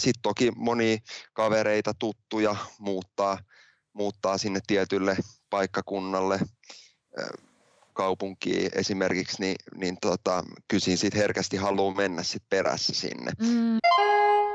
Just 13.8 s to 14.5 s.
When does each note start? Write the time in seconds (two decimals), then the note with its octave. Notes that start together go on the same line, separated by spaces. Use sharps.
13.84 F5
13.91 C6
13.98 G#4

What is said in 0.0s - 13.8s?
Sitten toki moni kavereita, tuttuja muuttaa, muuttaa sinne tietylle paikkakunnalle kaupunkiin esimerkiksi, niin, niin tota, kysin sit herkästi haluaa mennä sit perässä sinne. Mm.